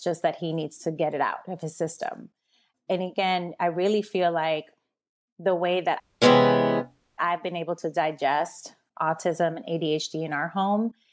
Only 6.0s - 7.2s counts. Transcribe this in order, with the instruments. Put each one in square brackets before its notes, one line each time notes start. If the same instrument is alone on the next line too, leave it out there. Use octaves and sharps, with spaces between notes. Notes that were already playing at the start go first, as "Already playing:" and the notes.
[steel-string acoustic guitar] C3 E3 F3 G#3 B3 C#4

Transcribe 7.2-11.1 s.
I've been able to digest autism and ADHD in our home